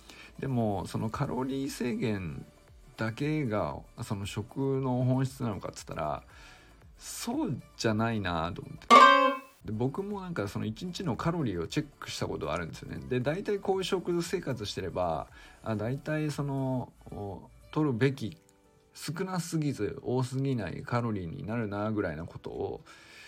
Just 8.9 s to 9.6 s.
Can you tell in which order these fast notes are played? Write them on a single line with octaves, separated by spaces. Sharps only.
A#3 C#4 C5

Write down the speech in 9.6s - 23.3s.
で僕もなんかその1日のカロリーをチェックしたことがあるんですよね。で大体こういう食生活してればあ大体その取るべき少なすぎず多すぎないカロリーになるなぐらいなことを